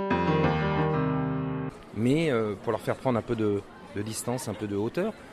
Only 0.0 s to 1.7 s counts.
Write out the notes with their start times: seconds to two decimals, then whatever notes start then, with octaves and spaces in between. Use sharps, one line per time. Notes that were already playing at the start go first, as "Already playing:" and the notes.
Already playing: G3
0.10 F2
0.27 D#3
0.44 D#2
0.61 G3
0.77 D#3
0.94 C3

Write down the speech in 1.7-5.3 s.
mais euh, pour leur faire prendre un peu de, de, distance, un peu de hauteur,